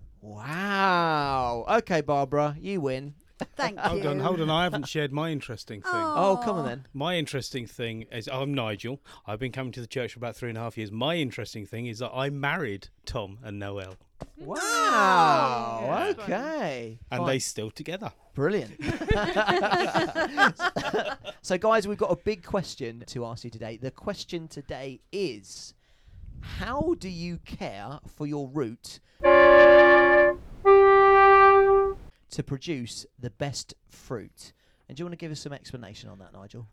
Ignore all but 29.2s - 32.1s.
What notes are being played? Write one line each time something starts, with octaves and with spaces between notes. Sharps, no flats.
C#4 F4 C#5 D5
G4